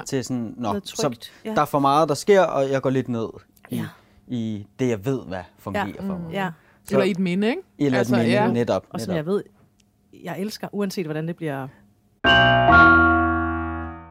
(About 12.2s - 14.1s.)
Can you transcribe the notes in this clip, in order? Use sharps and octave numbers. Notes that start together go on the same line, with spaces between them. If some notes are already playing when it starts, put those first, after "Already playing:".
B1 G6 F7 F#7
E2 F5 C#6 F6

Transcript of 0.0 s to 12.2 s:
til sådan, nå, Noget så ja. der er for meget, der sker, og jeg går lidt ned i, Ja. i det, jeg ved, hvad fungerer Ja, for mig. Ja, Eller i et minde, ikke? Eller Altså, altså, ja. ja. netop. og som netop. jeg ved, jeg elsker, uanset hvordan det bliver